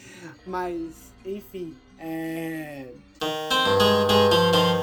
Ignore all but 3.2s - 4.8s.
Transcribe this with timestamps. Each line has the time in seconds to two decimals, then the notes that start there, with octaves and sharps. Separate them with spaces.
3.22 D#3
3.51 C4 C5
3.66 G2
3.80 G#3 G#4
4.09 G2 G#3 G#4
4.31 F3 F4
4.53 D#3 F3 F4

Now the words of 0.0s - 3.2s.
Mas, enfim, é